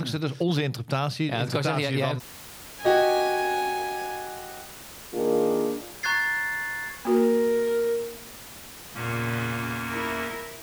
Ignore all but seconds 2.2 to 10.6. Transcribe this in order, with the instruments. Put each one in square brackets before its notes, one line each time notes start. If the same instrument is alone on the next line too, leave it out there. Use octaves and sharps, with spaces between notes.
[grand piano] F#4 G4 D#5 [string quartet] G#5
[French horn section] D#3 A#3 D4 F4 G#4
[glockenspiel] A#5 C#6 F#6 G#6 A6 C7
[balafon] A#3 F#4 [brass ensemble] A#4
[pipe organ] E2 A#3 C#4 [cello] A#2 C#3
[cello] E4 A#4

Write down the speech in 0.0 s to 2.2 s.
gezegd, dat is onze interpretatie. Ja, zeggen, jij, hebt